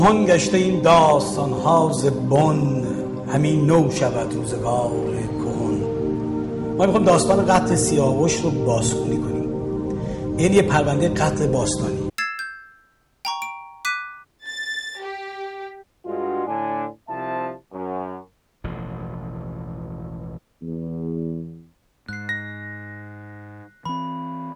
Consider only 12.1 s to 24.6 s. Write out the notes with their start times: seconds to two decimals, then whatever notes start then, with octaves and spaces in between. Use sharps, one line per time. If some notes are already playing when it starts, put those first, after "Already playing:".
12.18 E6 G#6 A6 C7 E7
12.39 G6
13.25 G5 A#5 C#6
13.42 D7
13.85 D6 F#6 B6 D#7
14.45 A6
15.03 G4
16.05 G2 G#3 F4 F#4
16.47 A2 D3 D4 G#5
17.08 C2 C3 F3 C4 E5 A5
17.73 F#2
18.64 E1 A1 B2 F3
20.63 E2
22.09 G#2 F#6 C7
22.29 A#6
23.85 E3 C4 B5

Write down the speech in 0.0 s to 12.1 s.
کهن گشته این داستان ها بن. همین نو شود روزگار کهن ما می‌خوایم داستان قتل سیاوش رو بازخونی کنیم. این یه پرونده قتل باستانی.